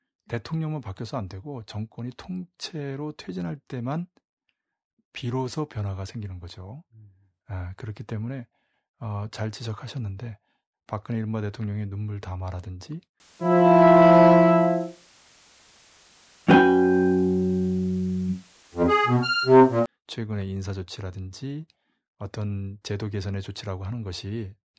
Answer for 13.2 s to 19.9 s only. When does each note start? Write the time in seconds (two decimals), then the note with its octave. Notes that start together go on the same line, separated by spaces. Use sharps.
13.42 F3 E4
16.48 F#2 C#4 F#4 B4 G5 G#5
18.75 F2
18.88 G#4
19.06 B2
19.23 F6
19.45 C3
19.69 A#2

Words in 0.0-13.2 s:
대통령만 바뀌어서 안 되고 정권이 통째로 퇴진할 때만 비로소 변화가 생기는 거죠. 음. 아, 그렇기 때문에 어, 잘 지적하셨는데 박근혜 일마 대통령의 눈물 담화라든지